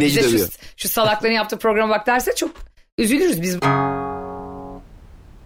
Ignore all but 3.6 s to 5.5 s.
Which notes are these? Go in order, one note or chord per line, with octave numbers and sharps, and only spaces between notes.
F#2 C#3 G#4